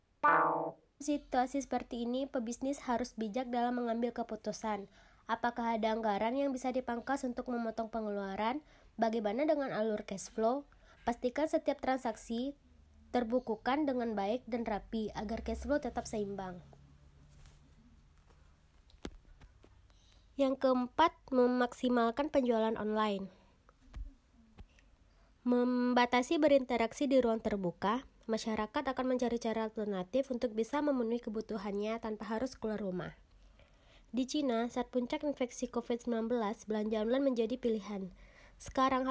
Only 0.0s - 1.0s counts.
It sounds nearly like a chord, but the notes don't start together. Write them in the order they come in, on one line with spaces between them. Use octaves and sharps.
D4 E3 D#3